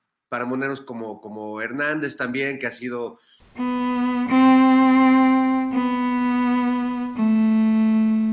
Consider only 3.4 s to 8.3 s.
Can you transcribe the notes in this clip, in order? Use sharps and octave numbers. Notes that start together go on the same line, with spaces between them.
B3
C4
B3
A3